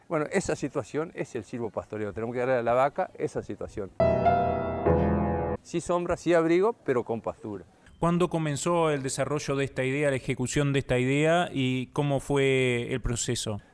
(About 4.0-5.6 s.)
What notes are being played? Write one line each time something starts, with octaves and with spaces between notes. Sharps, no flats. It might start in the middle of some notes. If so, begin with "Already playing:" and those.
Already playing: F1 E2 B2 F#3 D#5 E5
F5
E1 E2 C#3 F3 G#3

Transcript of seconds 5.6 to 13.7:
Sí sombra, sí abrigo, pero con pastura. ¿Cuándo comenzó el desarrollo de esta idea, la ejecución de esta idea y cómo fue el proceso?